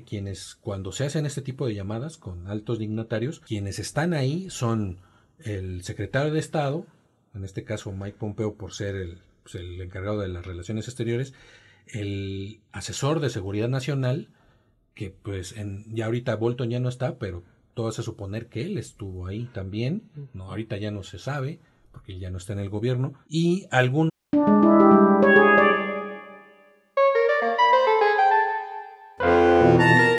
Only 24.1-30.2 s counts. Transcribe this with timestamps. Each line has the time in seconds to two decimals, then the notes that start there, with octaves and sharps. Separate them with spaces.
24.33 D4
24.47 G#3
24.63 E4
24.80 G4
24.91 G3
25.23 C#5
25.36 G#4
25.58 D5
26.97 C#5
27.15 A#4
27.29 D5
27.42 A#3
27.58 B5
27.73 C5
27.87 A4
28.01 G#4
28.18 G5
28.31 A5
29.20 F2 B4 C5 F5
29.61 B2 E3
29.79 A5 A#5
29.97 A#4 A#6